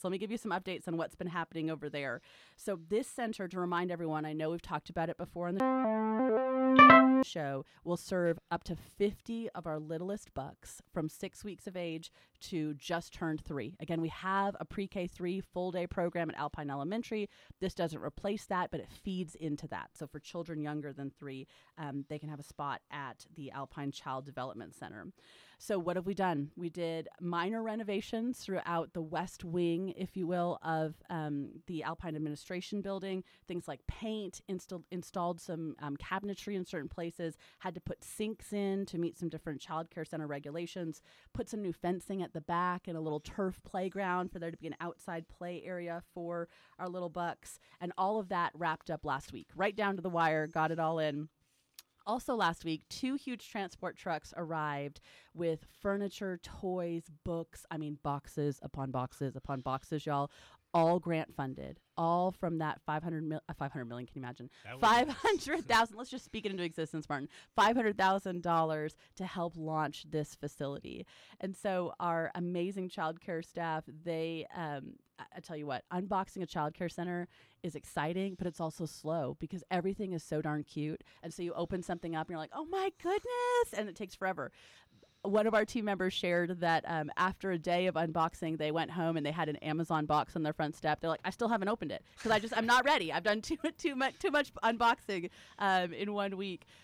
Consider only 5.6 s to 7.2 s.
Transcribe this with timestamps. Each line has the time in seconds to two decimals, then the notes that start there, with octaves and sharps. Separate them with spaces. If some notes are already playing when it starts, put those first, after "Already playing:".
Already playing: C4
5.84 A3
6.19 C4
6.29 A3
6.37 C4
6.79 D5
6.90 C5 E5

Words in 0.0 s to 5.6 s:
So let me give you some updates on what's been happening over there. So this center, to remind everyone, I know we've talked about it before on the